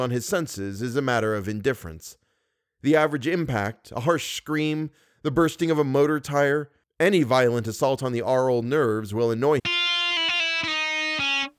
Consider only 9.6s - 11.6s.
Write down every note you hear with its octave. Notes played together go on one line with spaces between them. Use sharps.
F4
E4
F4
E4
E4
D#4
C#4